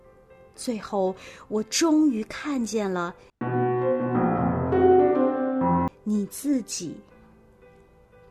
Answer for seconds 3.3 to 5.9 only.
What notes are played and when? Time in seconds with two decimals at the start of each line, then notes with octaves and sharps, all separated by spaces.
3.41 B2
3.81 C5
4.00 B2
4.15 A#1
4.37 F1
4.72 F#4
4.99 D4
5.15 C4
5.61 F2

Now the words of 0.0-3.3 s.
最后我终于看见了